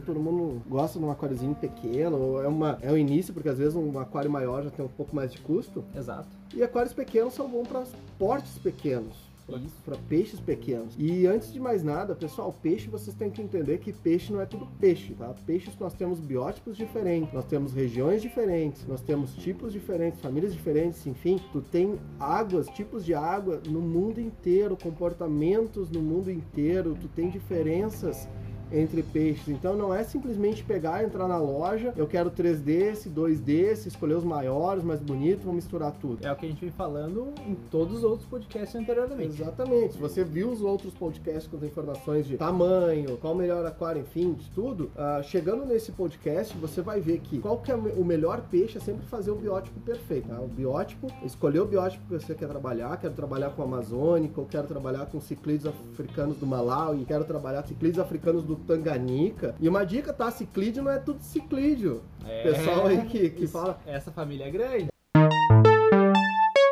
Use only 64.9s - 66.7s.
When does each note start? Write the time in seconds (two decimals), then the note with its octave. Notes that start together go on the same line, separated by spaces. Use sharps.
65.15 D#3
65.31 A#5
65.50 A2
65.65 A4
65.92 G3
66.15 A5
66.56 C#5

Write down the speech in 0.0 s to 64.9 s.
Todo mundo gosta de um aquáriozinho pequeno. É, uma, é o início, porque às vezes um aquário maior já tem um pouco mais de custo. Exato. E aquários pequenos são bons para portes pequenos. Para peixes pequenos. E antes de mais nada, pessoal, peixe vocês têm que entender que peixe não é tudo peixe, tá? Peixes nós temos biótipos diferentes, nós temos regiões diferentes, nós temos tipos diferentes, famílias diferentes, enfim. Tu tem águas, tipos de água no mundo inteiro, comportamentos no mundo inteiro, tu tem diferenças entre peixes. Então não é simplesmente pegar, entrar na loja, eu quero três desse, dois desse, escolher os maiores, mais bonitos, vou misturar tudo. É o que a gente vem falando em todos os outros podcasts anteriormente. Exatamente. Se você viu os outros podcasts com as informações de tamanho, qual o melhor aquário, enfim, de tudo, ah, chegando nesse podcast, você vai ver que qual que é o melhor peixe é sempre fazer o biótipo perfeito. tá? O biótipo, escolher o biótipo que você quer trabalhar, quero trabalhar com amazônico, quero trabalhar com ciclídeos africanos do Malawi, quero trabalhar com ciclídeos africanos do Tanganica. E uma dica, tá? Ciclídeo não é tudo ciclídeo. Pessoal aí que, que Isso- fala, Essa família é grande.